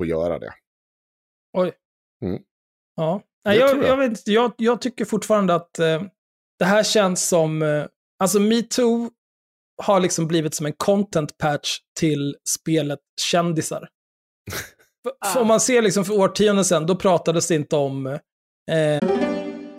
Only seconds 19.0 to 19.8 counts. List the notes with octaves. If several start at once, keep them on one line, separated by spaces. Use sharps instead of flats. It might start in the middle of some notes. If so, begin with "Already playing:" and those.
F#3
G4
B3
D4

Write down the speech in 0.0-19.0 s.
göra det. Oj. Mm. Ja. Nej, jag, jag. jag, vet, inte, jag, jag tycker fortfarande att eh, det här känns som... Eh, alltså metoo har liksom blivit som en content patch till spelet kändisar. För- om man ser liksom för årtionden sedan, då pratades det inte om eh,